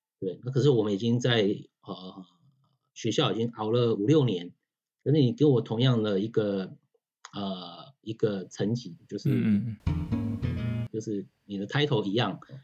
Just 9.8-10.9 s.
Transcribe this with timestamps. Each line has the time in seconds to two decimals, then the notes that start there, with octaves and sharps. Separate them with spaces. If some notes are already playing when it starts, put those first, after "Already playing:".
9.86 E2 D3
10.11 G#2 A#3 C#4
10.42 F2 B2 D3 E3
10.57 A#2 G#3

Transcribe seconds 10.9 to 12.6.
就是你的 title 一样，